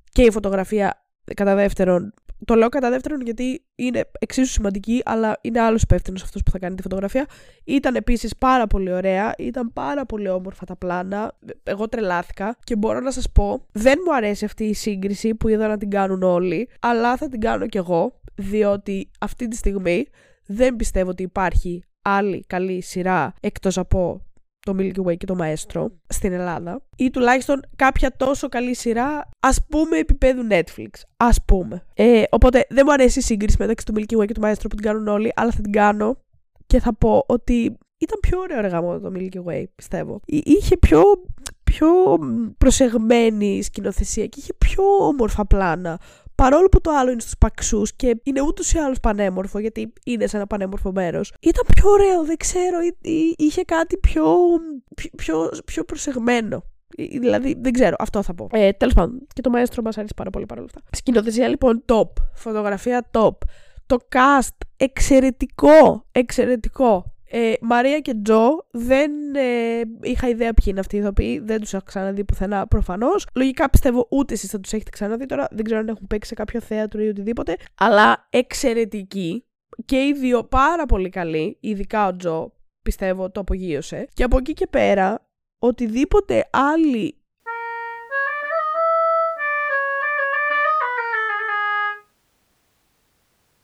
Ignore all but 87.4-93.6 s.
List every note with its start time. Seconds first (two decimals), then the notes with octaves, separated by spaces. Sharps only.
87.47 A#4
88.11 C#5
88.27 D5
88.43 D5
88.51 E5
88.58 D#5
88.75 E5
89.38 D5
89.70 C#5
90.02 D5
90.18 C#5
90.33 D5
90.50 D5
90.65 D#5
90.81 B4
90.97 A#4
91.14 A4
91.30 G#4
91.39 A4
91.49 G#4